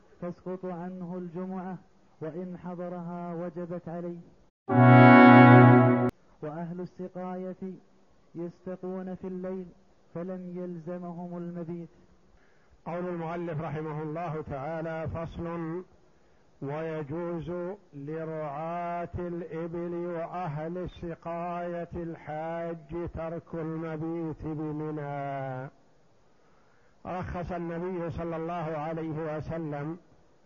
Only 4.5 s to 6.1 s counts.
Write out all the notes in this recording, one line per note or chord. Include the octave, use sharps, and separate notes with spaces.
B2 C#4 E4 F#4